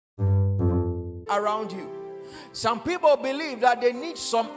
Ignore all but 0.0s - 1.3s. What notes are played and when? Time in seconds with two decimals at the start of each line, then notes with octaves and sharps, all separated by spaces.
0.19 G2
0.59 F2